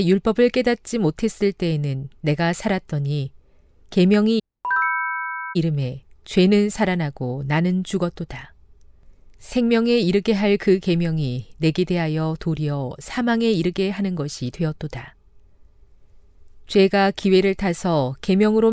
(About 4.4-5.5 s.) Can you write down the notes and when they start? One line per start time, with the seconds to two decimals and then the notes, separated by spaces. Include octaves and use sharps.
4.65 B5
4.71 G6
4.76 E6
4.82 C#7
4.88 E6